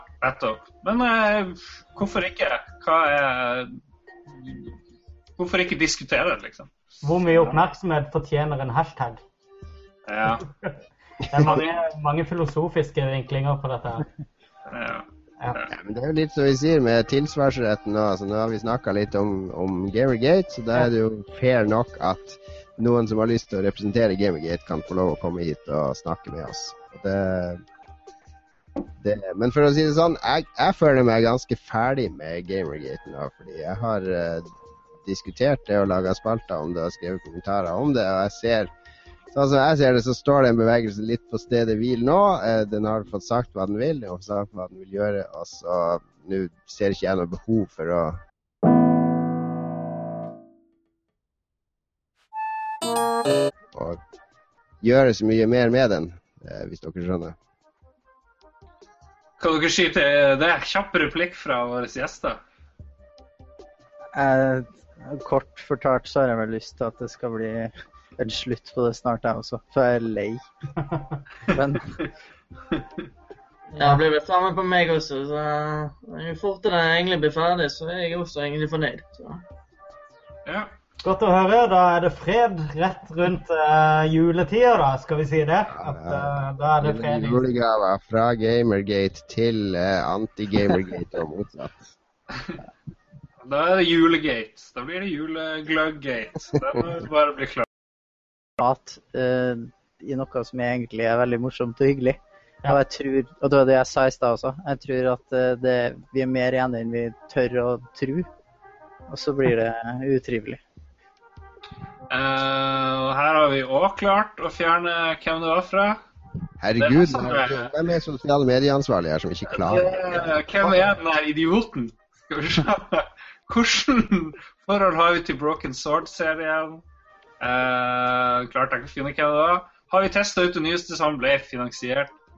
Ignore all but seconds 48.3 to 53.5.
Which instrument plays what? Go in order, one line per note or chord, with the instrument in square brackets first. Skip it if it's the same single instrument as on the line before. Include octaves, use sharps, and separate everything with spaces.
[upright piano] A1 B3
[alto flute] A5
[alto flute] A#3 [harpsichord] E4
[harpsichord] G#5
[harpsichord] C#3 E3 [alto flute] D5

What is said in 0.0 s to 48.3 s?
nettopp. Men eh, hvorfor ikke? Hva er Hvorfor ikke diskutere det, liksom? Hvor mye oppmerksomhet fortjener en hashtag? Ja, Det er mange, mange filosofiske vinklinger på dette. her. ja. Ja. Ja, men Det er jo litt som vi sier med tilsvarsretten nå. Altså, nå har vi snakka litt om, om Gamergate, så da er det jo fair nok at noen som har lyst til å representere Gamergate, kan få lov å komme hit og snakke med oss. Det, det, men for å si det sånn, jeg, jeg føler meg ganske ferdig med Gamergate nå. Fordi jeg har uh, diskutert det og laga spalter om det og skrevet kommentarer om det. Og jeg ser Sånn som jeg ser det, så står det en bevegelse litt på stedet hvil nå. Uh, den har fått sagt hva den vil, og sagt hva den vil gjøre. Og så nå ser ikke jeg noe behov for å,